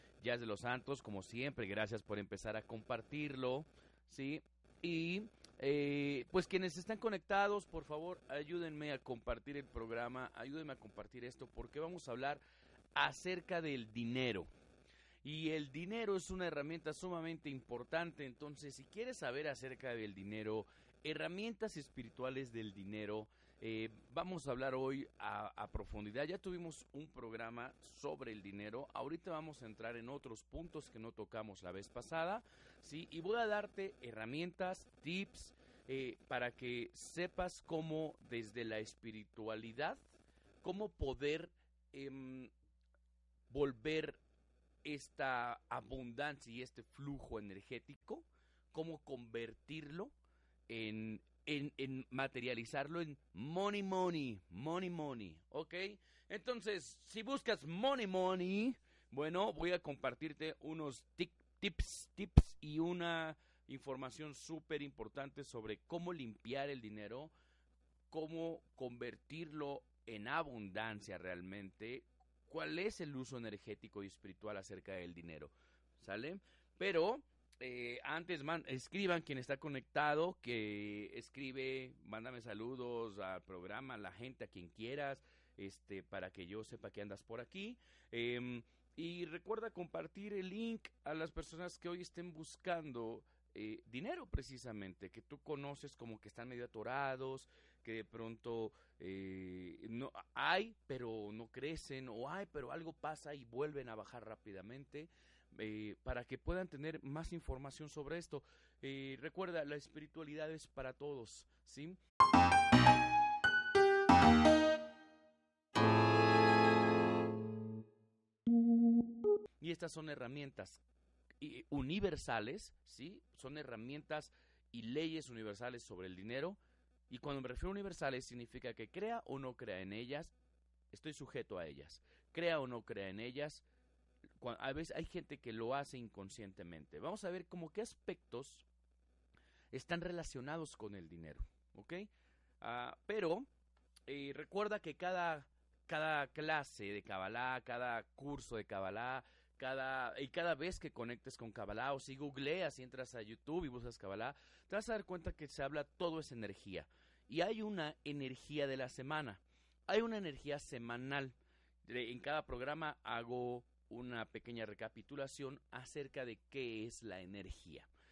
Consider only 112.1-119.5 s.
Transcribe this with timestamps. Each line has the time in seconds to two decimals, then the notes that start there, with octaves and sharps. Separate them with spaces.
112.20 C6
112.33 F2
112.52 G5
112.72 B1
112.86 G#5
113.44 F#6
113.75 G4
114.09 F2
114.22 D#2
114.45 D#4
115.75 F2 A2 A3 G#4 G#5
118.47 A#3
119.24 G#4